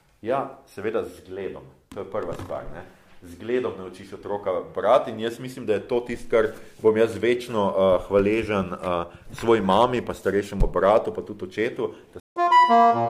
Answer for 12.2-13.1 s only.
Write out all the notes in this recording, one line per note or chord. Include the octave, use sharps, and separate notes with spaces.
F4
B5
A#3
A#2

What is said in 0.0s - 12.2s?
Ja, seveda z zgledom. To je prva stvar. Ne zgledom naučiš otroka brati in jaz mislim, da je to tist, kar bom jaz večno uh, hvaležen uh, svoj mami, pa starejšemu bratu, pa tudi očetu, da